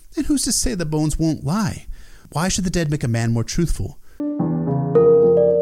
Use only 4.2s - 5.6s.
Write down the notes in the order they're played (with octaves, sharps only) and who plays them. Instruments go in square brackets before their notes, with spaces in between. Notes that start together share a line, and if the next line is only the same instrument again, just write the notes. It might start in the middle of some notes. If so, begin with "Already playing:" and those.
Already playing: [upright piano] D4
E2
C#3
[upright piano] F2 [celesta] A#4
[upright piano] F2
[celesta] D5